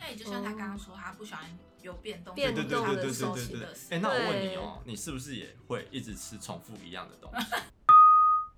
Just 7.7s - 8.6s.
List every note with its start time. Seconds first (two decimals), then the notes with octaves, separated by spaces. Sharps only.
7.89 D#6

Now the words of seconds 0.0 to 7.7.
那也就像他刚刚说，他不喜欢有变动、变动的熟悉的事。哎，那我问你哦，你是不是也会一直吃重复一样的东西？